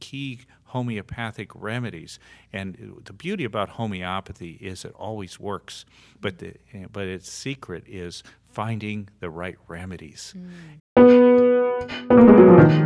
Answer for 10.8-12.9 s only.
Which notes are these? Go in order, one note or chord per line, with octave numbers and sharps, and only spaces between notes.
B3
B3
A#3
G#3
F#3
F3
D#3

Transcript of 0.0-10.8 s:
key homeopathic remedies. And the beauty about homeopathy is it always works, but the, but its secret is finding the right remedies. Mm.